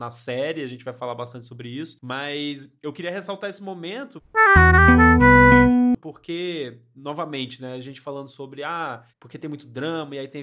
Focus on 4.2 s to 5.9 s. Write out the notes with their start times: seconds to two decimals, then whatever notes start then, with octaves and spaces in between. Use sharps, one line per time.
4.36 A4
4.46 G4
4.56 E2 F#4
4.73 F#4
4.78 G4
4.88 B3
4.98 A4
5.20 C2 B4
5.52 B3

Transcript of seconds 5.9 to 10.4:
porque, novamente, né, a gente falando sobre, ah, porque tem muito drama e aí tem